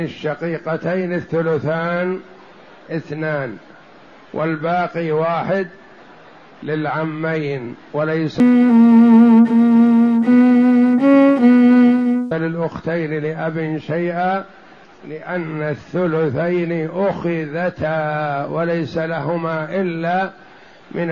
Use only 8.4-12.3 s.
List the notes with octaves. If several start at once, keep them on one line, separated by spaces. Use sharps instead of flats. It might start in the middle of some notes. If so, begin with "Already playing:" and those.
Already playing: B3
A#3
A#3
B3
C#4
B3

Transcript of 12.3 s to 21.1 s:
للأختين لأب شيئا لأن الثلثين أخذتا وليس لهما إلا من